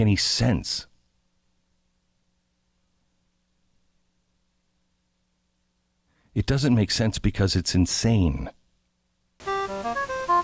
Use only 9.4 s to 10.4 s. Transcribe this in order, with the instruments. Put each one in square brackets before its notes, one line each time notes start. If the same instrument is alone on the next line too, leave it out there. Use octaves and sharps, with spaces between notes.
[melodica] G4
G3
A#3
C#5
C5
F4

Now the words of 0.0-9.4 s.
any sense. It doesn't make sense because it's insane.